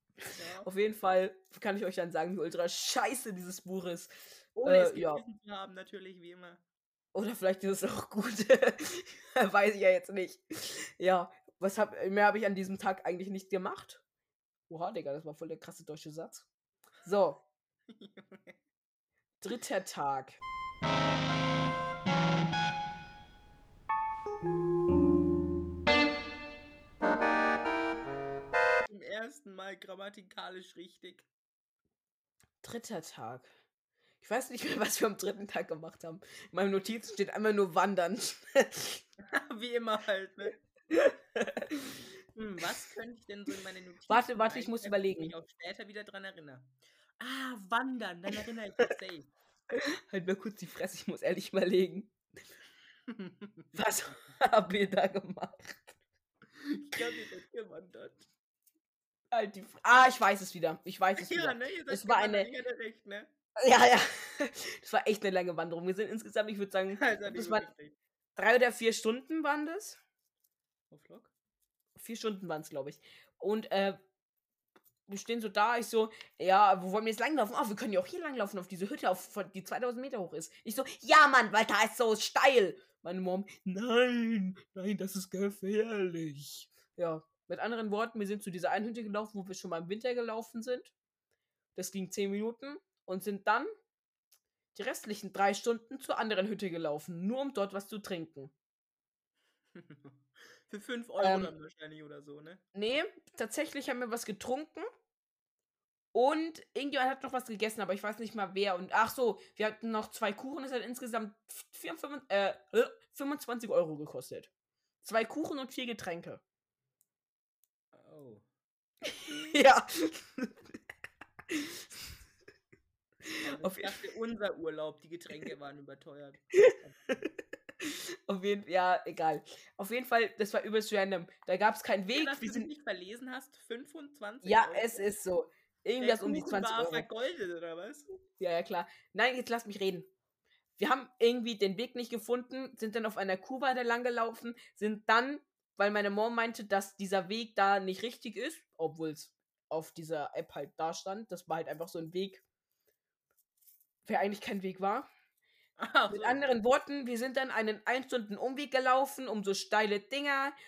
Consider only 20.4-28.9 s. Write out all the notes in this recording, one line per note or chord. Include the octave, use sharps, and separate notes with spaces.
C6
D#2 C#3 C4 D#4 E5
C5 F5
E3 F#3 C#4
D2 F#5 G#5
A5 C#6 D#6
G#4
E3 F4 G#5
E2 F#3 C#4 D4
B3 D4 A#4 F#5 G#6
F#3 G#3 A#3 D4 D#4
A#3 D#4 G4 D5 F#5 G#5
E4 A#4 G5 F6
C#3
B4 C5 D#5 F5 A5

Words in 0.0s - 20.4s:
Ja. Auf jeden Fall kann ich euch dann sagen, wie ultra scheiße dieses Buch ist. Ohne Äh, es ja. zu haben, natürlich, wie immer. Oder vielleicht ist es auch gut. Weiß ich ja jetzt nicht. Ja, was hab, mehr habe ich an diesem Tag eigentlich nicht gemacht. Oha, Digga, das war voll der krasse deutsche Satz. So, dritter Tag.